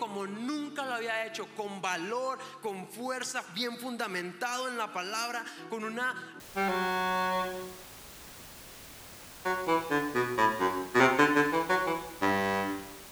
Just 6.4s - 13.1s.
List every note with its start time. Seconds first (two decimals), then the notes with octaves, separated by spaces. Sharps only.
6.56 G3
6.69 F#3
9.45 F#3
9.67 E3
9.90 D3
10.15 B2
10.38 A2
10.60 F#2
10.95 B2
11.00 C3
11.18 D3
11.36 D3
11.53 E3
11.69 F#3
11.86 E3
12.22 G2